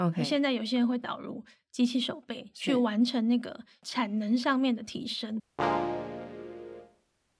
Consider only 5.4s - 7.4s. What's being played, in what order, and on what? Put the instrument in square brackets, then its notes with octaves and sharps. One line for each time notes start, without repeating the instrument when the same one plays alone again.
[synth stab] D2 A#2 F3 G#3 A#3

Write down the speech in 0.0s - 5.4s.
OK，现在有些人会导入机器手背去完成那个产能上面的提升。